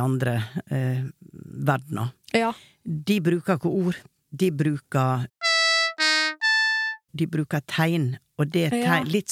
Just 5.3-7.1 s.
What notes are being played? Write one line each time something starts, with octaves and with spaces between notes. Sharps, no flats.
E5
D#4
A5